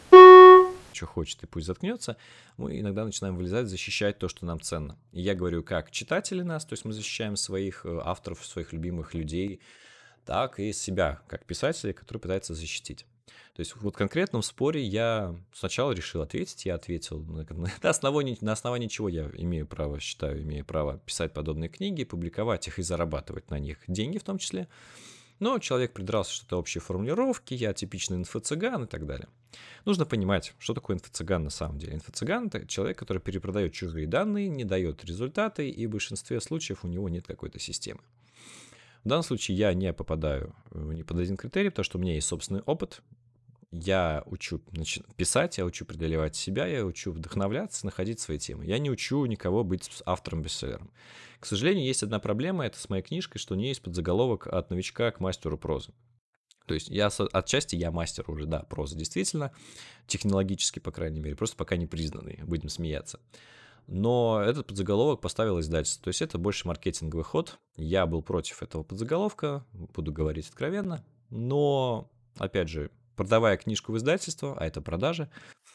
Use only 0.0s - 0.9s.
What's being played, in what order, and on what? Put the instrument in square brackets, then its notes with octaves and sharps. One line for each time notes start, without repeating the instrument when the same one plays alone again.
[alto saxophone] F#4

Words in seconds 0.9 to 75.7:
что хочет, и пусть заткнется. Мы иногда начинаем вылезать, защищать то, что нам ценно. И я говорю, как читатели нас, то есть мы защищаем своих э, авторов, своих любимых людей, так и себя, как писателя, который пытается защитить. То есть вот в конкретном споре я сначала решил ответить, я ответил на, на, основании, на основании чего я имею право, считаю, имею право писать подобные книги, публиковать их и зарабатывать на них деньги в том числе. Но человек придрался, что это общие формулировки, я типичный инфо-цыган и так далее. Нужно понимать, что такое инфо-цыган на самом деле. Инфо-цыган– это человек, который перепродает чужие данные, не дает результаты, и в большинстве случаев у него нет какой-то системы. В данном случае я не попадаю ни под один критерий, потому что у меня есть собственный опыт, я учу писать, я учу преодолевать себя, я учу вдохновляться, находить свои темы. Я не учу никого быть автором-бестселлером. К сожалению, есть одна проблема, это с моей книжкой, что у нее есть подзаголовок «От новичка к мастеру прозы». То есть я отчасти я мастер уже, да, проза действительно, технологически, по крайней мере, просто пока не признанный, будем смеяться. Но этот подзаголовок поставил издательство. То есть это больше маркетинговый ход. Я был против этого подзаголовка, буду говорить откровенно. Но, опять же, продавая книжку в издательство, а это продажи,